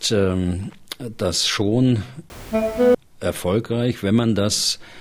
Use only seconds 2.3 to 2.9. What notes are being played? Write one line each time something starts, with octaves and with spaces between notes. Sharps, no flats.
A3
B3